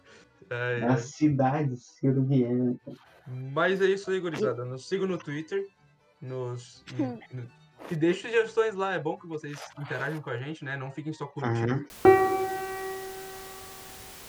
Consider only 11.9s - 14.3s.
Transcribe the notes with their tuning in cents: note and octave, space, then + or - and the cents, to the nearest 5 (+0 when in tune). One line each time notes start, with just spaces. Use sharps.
G4 -45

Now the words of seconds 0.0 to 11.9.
É, é. A cidade cirurgiana. Mas é isso aí, gurizada. Nos sigam no Twitter. Nos. E, no, e deixe sugestões lá. É bom que vocês interajam com a gente, né? Não fiquem só curtindo uhum.